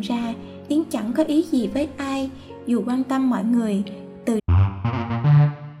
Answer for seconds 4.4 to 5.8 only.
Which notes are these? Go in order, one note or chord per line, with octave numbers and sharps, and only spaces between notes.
F2
G2
A#2
C3
A#2
A#2
D3